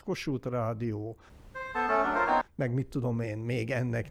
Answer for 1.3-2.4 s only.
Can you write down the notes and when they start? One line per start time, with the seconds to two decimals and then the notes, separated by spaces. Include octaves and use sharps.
1.55 C5
1.75 B3 A4 A5
1.88 A3 C#4 A4
2.03 F#3 D4
2.15 F4 A#4 C5
2.27 B3 C4 D#4 C#5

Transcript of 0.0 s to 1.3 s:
Kossuth rádió,